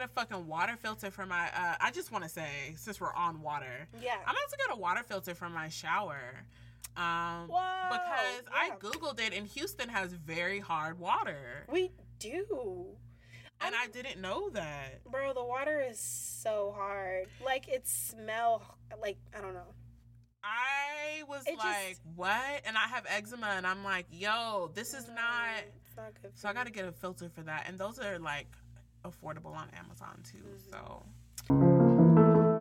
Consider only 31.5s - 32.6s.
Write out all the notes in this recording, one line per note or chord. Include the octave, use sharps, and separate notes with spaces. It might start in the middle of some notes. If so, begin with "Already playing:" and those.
Already playing: C#2
F3
A#3
E3
A3
A3